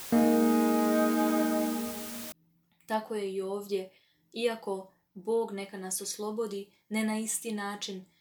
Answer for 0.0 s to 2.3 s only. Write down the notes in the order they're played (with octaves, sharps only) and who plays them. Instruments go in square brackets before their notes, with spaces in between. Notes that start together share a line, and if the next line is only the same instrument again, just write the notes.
[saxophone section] G#3 D#4 [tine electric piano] A#3